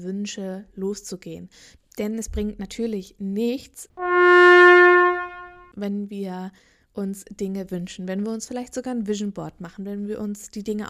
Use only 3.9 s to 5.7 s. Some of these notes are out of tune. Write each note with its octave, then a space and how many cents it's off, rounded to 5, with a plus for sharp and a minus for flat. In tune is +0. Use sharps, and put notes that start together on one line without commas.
F4 +35